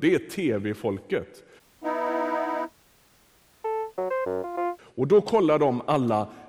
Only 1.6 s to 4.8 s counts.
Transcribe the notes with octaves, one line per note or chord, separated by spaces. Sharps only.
B3 D#4 E4
A4
F#3
C5
F#2
F4
F4